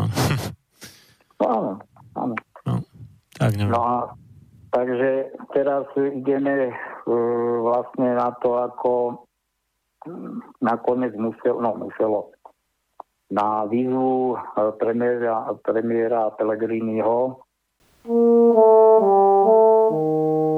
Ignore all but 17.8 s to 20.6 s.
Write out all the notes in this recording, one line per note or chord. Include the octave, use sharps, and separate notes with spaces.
A#3
A3
G3
A3
D#3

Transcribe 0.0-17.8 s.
No, no áno, áno. No, tak neviem. No a takže teraz ideme uh, vlastne na to, ako nakoniec musel, no muselo na výzvu uh, premiéra, premiéra Pellegriniho